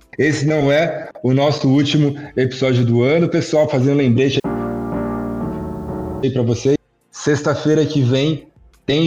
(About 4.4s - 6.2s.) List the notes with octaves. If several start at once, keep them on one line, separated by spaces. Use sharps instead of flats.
A#1 A#2 G3 A#3 D4
A#1 A#2 G3 A#3 D4
E1 D#2 D#3 F#3 A3
E1 D#2 D#3 F#3 A3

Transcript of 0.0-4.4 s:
Esse não é o nosso último episódio do ano, pessoal. Fazendo lembrete